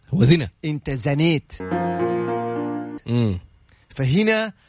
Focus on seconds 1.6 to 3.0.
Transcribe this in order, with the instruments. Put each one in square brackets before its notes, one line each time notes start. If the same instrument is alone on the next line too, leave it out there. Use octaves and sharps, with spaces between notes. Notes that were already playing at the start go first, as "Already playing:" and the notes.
Already playing: [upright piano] F#2
F3
A#2
A#3
D4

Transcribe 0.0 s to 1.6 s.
هو زنا أنت زنيت.